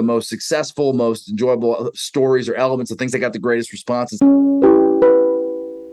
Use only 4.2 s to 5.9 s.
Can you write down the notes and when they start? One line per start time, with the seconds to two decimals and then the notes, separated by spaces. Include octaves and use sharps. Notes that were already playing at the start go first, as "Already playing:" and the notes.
4.21 C#4
4.62 E4 G4 B4
5.02 B4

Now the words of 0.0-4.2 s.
most successful, most enjoyable stories or elements of things that got the greatest response, and